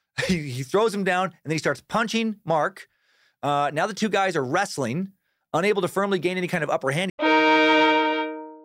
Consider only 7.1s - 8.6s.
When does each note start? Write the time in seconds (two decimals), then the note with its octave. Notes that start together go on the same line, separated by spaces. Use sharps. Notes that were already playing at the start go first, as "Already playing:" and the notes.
7.21 D#4 A#4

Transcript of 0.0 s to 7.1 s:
he, he throws him down, and then he starts punching Mark. Uh, now the two guys are wrestling, unable to firmly gain any kind of upper hand.